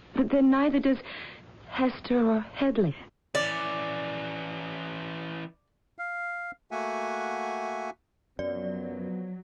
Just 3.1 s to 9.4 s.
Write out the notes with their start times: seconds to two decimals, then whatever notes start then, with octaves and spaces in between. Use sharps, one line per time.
3.35 E3 C#4 D5
5.98 F5
6.71 A3 A#3 F#4 E5 F#5 G#5
8.39 F#2 C3 F3 F#3 B3 D5